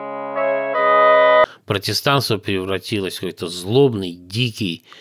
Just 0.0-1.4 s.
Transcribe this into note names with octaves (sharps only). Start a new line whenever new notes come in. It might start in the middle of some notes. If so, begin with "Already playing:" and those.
Already playing: C#3 G#3
C#5 E5
C#3 G#3 B4 D#5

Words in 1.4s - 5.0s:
протестанство превратилось в какой-то злобный, дикий